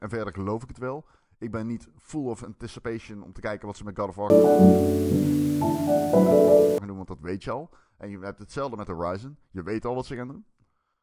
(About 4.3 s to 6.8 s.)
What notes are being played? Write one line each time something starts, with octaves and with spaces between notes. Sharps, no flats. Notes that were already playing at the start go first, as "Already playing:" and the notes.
Already playing: A2 F#3 D4 A4 D5
D5 F#5
F#2 F#3 A3 D4
D3 B3 D4
A2 E3 D4 E5 A5
D5 F#5
A2 F#3 D4 B4 E5
E5
A4 D5
A4 D5